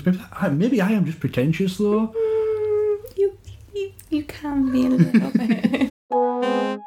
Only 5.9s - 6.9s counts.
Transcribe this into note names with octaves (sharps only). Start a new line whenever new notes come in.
B3 B4 G#5
G#3 C4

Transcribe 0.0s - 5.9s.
Maybe I, maybe I am just pretentious though, you, can be a little bit.